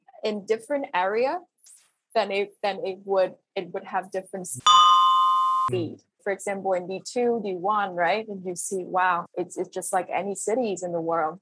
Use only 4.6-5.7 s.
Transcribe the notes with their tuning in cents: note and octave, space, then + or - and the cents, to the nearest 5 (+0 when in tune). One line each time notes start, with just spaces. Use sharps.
C6 +0 D#6 -15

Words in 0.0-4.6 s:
in different area, then it then it would it would have different hmm.